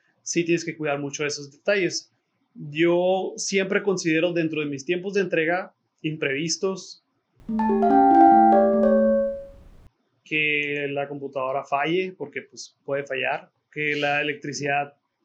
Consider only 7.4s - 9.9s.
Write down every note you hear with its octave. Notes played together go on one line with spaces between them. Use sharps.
A3
A5
G4
F5
C#4 G5
E4 G5
F5
A3
G4 D5
A3
C#5